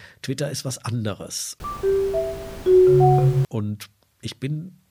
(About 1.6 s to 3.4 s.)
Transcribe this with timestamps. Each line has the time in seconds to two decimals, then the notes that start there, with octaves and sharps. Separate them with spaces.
1.64 D6
1.83 G4
2.14 E5
2.66 F#4
2.87 C#3
3.00 F#5
3.18 C3